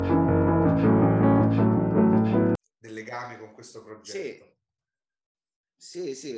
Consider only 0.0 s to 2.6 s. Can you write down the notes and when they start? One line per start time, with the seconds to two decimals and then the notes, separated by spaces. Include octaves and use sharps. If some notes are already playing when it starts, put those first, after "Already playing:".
Already playing: F#1
0.10 F#2 E3
0.28 F#1
0.47 F#2 E3
0.65 A1
0.83 A2 F#3 C#4
1.02 A1
1.20 A2 F#3 C#4
1.39 A1
1.58 A2 F#3 A3
1.76 A1
1.95 A2 F#3 A3
2.13 A2
2.31 F#3 B3 E4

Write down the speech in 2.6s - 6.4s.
del legame con questo progetto. Sì, sì, sì.